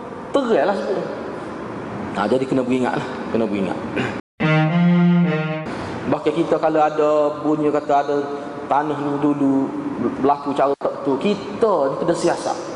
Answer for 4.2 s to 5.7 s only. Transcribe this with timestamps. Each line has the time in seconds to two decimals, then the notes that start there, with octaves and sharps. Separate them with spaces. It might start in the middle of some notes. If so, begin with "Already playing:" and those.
4.40 D#3
4.68 F3
5.26 D#3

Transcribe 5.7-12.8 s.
Bahkan kita kalau ada bunyi kata ada tanah ni dulu berlaku cara tak tu kita ni kena siasat,